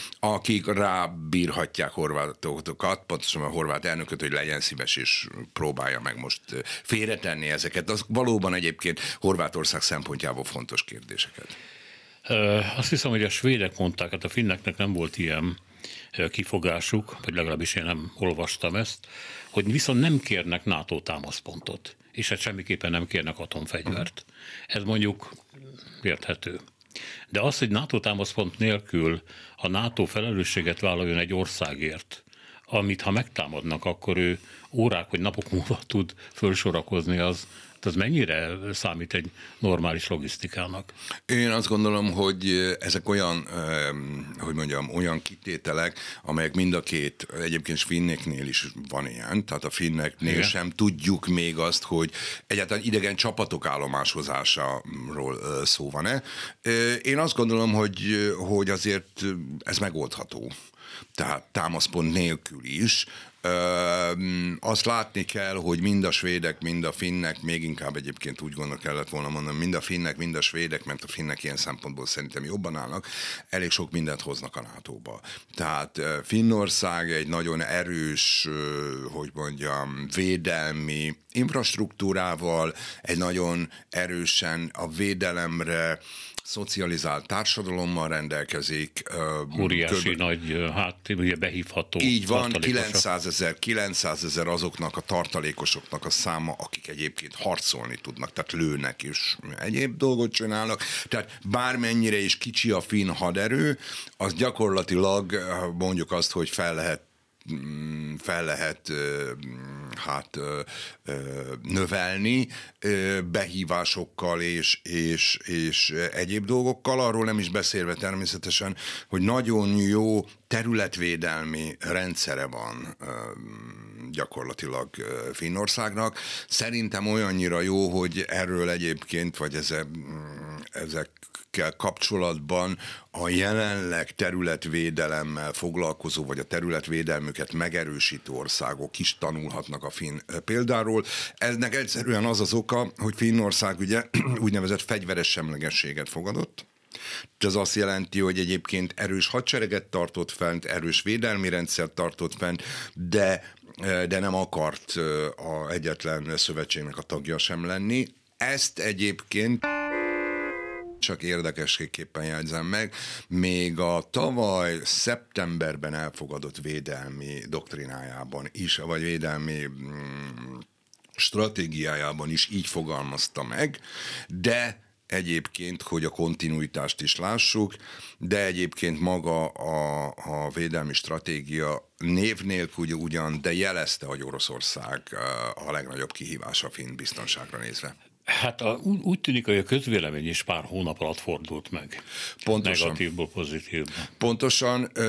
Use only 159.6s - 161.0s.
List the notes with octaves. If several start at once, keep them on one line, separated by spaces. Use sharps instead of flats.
D4 G#5 C6
F4 G#4 B4 C5